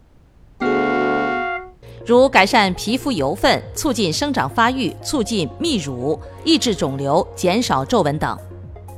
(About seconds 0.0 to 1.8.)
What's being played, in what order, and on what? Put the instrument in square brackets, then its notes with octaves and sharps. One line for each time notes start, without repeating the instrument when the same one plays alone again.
[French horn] D2 [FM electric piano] B3 G#4 [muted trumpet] F#4 [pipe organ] F5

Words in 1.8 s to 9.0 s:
如改善皮肤油分、促进生长发育、促进泌乳、抑制肿瘤、减少皱纹等。